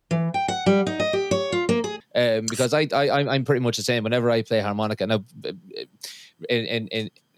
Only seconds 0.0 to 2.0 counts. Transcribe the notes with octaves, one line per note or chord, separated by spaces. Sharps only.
E3
G5
F#5
G3
D#4
D#5
G4
C#5
F4
A#3
G#4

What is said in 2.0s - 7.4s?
Um, because I, I I'm pretty much the same. Whenever I play harmonica, now, in, in, in